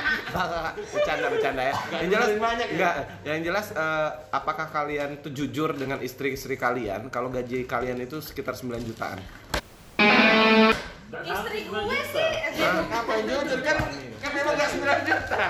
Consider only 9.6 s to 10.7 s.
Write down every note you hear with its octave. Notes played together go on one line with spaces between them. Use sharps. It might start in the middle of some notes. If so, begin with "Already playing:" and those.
G#3
B3
A3